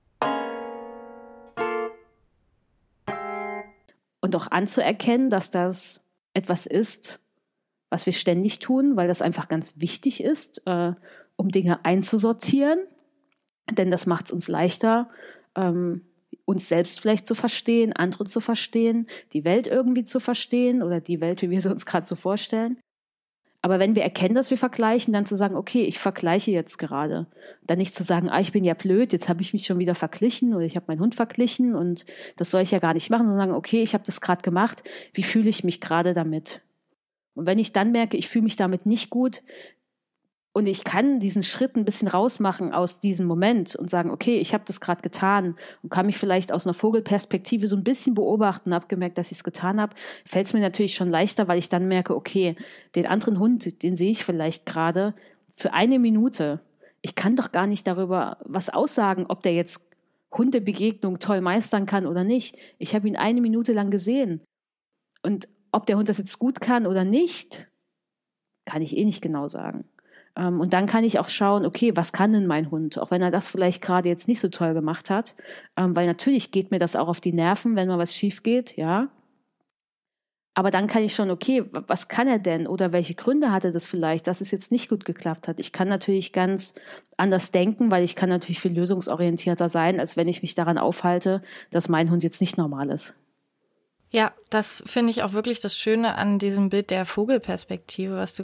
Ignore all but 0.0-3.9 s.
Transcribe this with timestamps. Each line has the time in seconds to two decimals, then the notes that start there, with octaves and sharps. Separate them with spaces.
0.22 G#3 A#3 B3 C#4
1.57 A#3 F4 A4
3.08 G#3 G4 F5 E6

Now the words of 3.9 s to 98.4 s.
und auch anzuerkennen, dass das etwas ist, was wir ständig tun, weil das einfach ganz wichtig ist, äh, um Dinge einzusortieren, denn das macht es uns leichter, ähm, uns selbst vielleicht zu verstehen, andere zu verstehen, die Welt irgendwie zu verstehen oder die Welt, wie wir sie uns gerade so vorstellen. Aber wenn wir erkennen, dass wir vergleichen, dann zu sagen, okay, ich vergleiche jetzt gerade. Dann nicht zu sagen, ah, ich bin ja blöd, jetzt habe ich mich schon wieder verglichen oder ich habe meinen Hund verglichen und das soll ich ja gar nicht machen, sondern sagen, okay, ich habe das gerade gemacht, wie fühle ich mich gerade damit? Und wenn ich dann merke, ich fühle mich damit nicht gut, und ich kann diesen Schritt ein bisschen rausmachen aus diesem Moment und sagen, okay, ich habe das gerade getan und kann mich vielleicht aus einer Vogelperspektive so ein bisschen beobachten, habe gemerkt, dass ich es getan habe, fällt es mir natürlich schon leichter, weil ich dann merke, okay, den anderen Hund, den sehe ich vielleicht gerade für eine Minute. Ich kann doch gar nicht darüber was aussagen, ob der jetzt Hundebegegnung toll meistern kann oder nicht. Ich habe ihn eine Minute lang gesehen. Und ob der Hund das jetzt gut kann oder nicht, kann ich eh nicht genau sagen. Ähm, und dann kann ich auch schauen, okay, was kann denn mein Hund? Auch wenn er das vielleicht gerade jetzt nicht so toll gemacht hat. Ähm, weil natürlich geht mir das auch auf die Nerven, wenn mal was schief geht, ja. Aber dann kann ich schon, okay, was kann er denn? Oder welche Gründe hatte das vielleicht, dass es jetzt nicht gut geklappt hat? Ich kann natürlich ganz anders denken, weil ich kann natürlich viel lösungsorientierter sein, als wenn ich mich daran aufhalte, dass mein Hund jetzt nicht normal ist. Ja, das finde ich auch wirklich das Schöne an diesem Bild der Vogelperspektive, was du